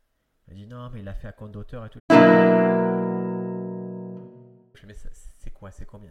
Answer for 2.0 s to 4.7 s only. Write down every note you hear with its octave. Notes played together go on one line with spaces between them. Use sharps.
B2 F#3 A#3 D4 E4